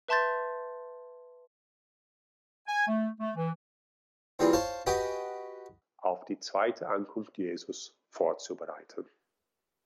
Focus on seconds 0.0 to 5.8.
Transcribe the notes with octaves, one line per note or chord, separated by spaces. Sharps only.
B4 E5 A5 C6 G6 A6
G#5
A3
A3
E3
A#2 E3 G3 C4 G#4
C5 C#5 F5 A5 C#6
F#4 G4 B4 D#5 G5 G#5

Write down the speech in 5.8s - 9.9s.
auf die zweite Ankunft Jesus vorzubereiten.